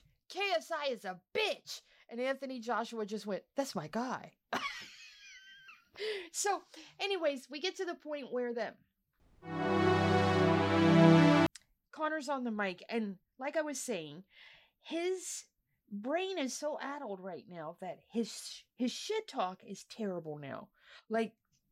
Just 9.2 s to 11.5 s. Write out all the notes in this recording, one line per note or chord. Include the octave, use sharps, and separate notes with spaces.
G2 E3 F#4
G2 E3 E4
D4